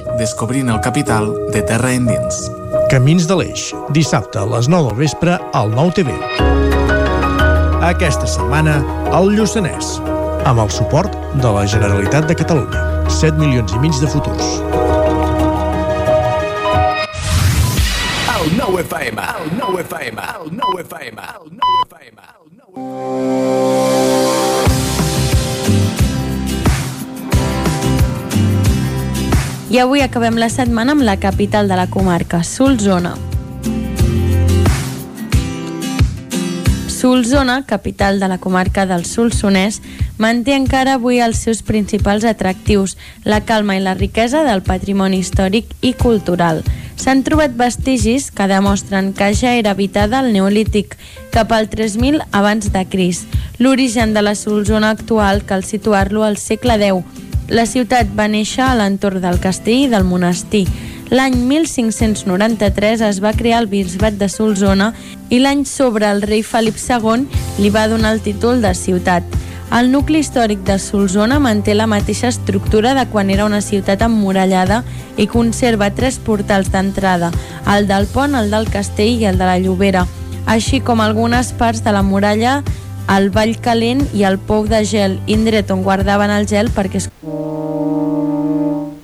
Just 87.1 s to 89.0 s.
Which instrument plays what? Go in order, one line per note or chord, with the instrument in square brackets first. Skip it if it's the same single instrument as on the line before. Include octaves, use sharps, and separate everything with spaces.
[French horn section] D#3 D4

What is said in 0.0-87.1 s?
Descobrint el capital de terra endins. Camins de l'Eix, dissabte a les 9 del vespre al 9 TV. Aquesta setmana, al Lluçanès, amb el suport de la Generalitat de Catalunya. 7 milions i mig de futurs. El nou FM, el nou FM, el nou FM, el nou FM, el nou I avui acabem la setmana amb la capital de la comarca, Solsona. Solsona, capital de la comarca del Solsonès, manté encara avui els seus principals atractius, la calma i la riquesa del patrimoni històric i cultural. S'han trobat vestigis que demostren que ja era habitada al Neolític, cap al 3000 abans de Cris. L'origen de la Solsona actual cal situar-lo al segle X, la ciutat va néixer a l'entorn del castell i del monestir. L'any 1593 es va crear el bisbat de Solsona i l'any sobre el rei Felip II li va donar el títol de ciutat. El nucli històric de Solsona manté la mateixa estructura de quan era una ciutat emmurallada i conserva tres portals d'entrada, el del pont, el del castell i el de la Llobera, així com algunes parts de la muralla el Vall Calent i el Pou de Gel, indret on guardaven el gel perquè es